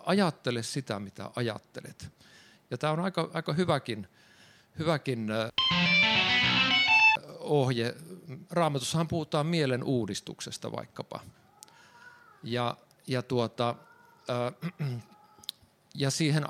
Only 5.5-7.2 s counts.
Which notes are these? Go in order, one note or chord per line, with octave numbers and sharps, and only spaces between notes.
C6
F3
D5
A3
F#3
B3
B1
C4
F#5
A5
A5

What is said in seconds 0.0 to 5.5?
ajattele sitä, mitä ajattelet. Ja tämä on aika, aika hyväkin, hyväkin